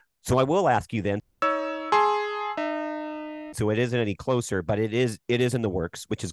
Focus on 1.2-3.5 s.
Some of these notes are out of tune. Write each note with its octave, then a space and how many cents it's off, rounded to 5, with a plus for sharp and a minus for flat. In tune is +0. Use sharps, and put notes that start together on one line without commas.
D#4 +25 C#5 +15 E6 +0
G#4 +5 A5 +0 C6 +15
D#4 -35 E5 +0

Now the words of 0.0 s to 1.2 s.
So I will ask you then.